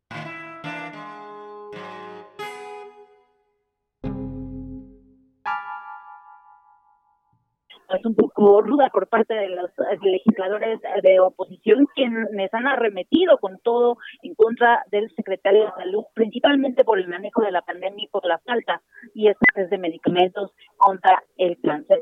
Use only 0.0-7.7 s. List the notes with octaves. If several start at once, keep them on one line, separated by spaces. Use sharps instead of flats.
A2 D#3
E4
E3 A#3 D4
G#3
G#2 F#3
B3 G#4
F#1 C3 G3 C4 G#4
G#5 A5 B5 D6 F6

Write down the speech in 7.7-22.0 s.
pues, un poco ruda por parte de los legisladores de oposición, quienes han arremetido con todo en contra del secretario de Salud, principalmente por el manejo de la pandemia y por la falta y escasez de medicamentos contra el cáncer.